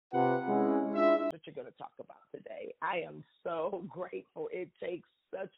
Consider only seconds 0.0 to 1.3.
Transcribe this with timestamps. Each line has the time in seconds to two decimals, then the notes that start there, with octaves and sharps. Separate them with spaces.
0.13 C3 F4 B4 F#5
0.48 G#3 C#4 E4
0.94 D4 E4 F4 E5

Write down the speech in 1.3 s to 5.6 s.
what you're going to talk about today. I am so grateful. It takes such